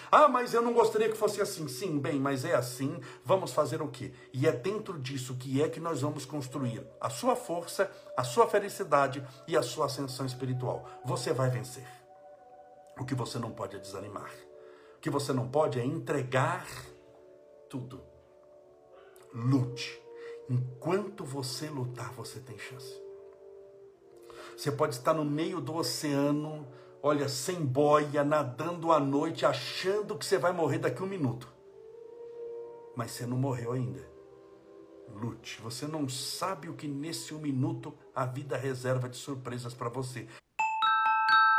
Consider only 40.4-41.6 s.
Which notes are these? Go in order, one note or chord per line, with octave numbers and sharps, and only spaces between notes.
A5 E7
E6 G6
A5
E6 G6